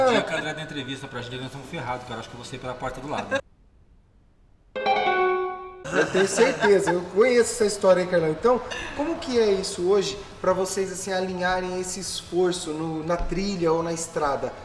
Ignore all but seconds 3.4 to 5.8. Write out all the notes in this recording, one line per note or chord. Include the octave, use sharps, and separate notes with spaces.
C5
G5
F#5
F#4